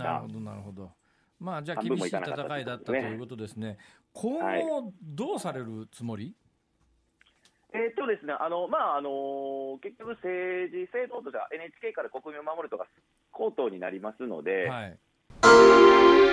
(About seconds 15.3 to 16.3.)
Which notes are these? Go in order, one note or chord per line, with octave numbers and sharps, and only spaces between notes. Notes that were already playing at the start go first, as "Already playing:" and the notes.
A#3 C#4 E4 F4 G4 C6